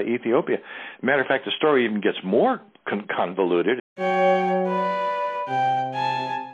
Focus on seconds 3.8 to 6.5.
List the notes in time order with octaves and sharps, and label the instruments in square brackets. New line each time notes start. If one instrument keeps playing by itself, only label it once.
[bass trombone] F#3 [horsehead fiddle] C#5 G5
[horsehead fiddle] B4 D5
[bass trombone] C3 [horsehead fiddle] G5
[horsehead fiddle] G#5 A5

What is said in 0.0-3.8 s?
Ethiopia. Matter of fact, the story even gets more con- convoluted